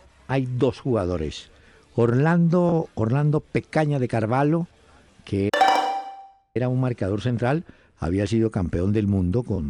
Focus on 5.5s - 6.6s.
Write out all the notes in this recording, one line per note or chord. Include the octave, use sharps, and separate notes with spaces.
D5
G5
B5
G5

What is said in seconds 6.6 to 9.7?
era un marcador central, había sido campeón del mundo con